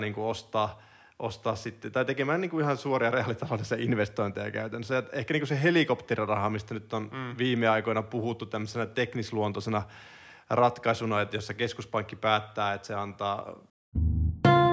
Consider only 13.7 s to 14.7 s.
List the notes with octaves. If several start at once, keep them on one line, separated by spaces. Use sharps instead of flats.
E1 D#2 G#2
C#3 F4